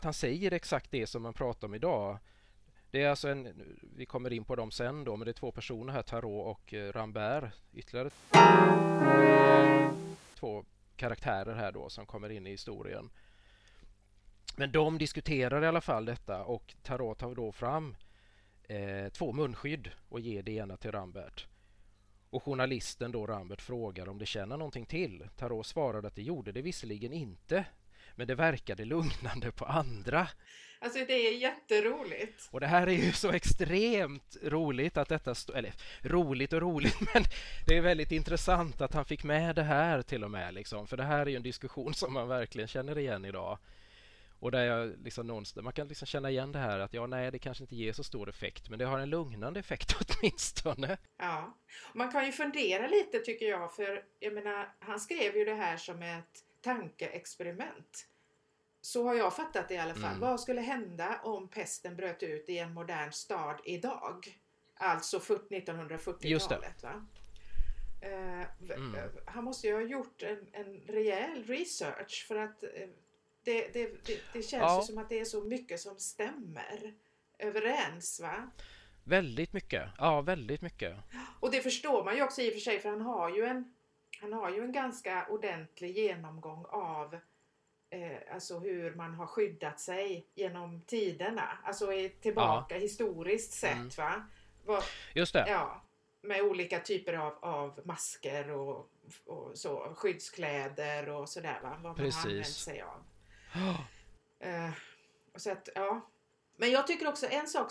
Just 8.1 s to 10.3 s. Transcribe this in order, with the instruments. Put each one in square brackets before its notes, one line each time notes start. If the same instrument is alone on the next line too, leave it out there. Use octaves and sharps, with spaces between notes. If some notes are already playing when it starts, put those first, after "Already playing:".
[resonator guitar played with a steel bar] E3 G3 A#5 [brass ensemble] F#3 A#3 G#4
[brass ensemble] C#3 D#4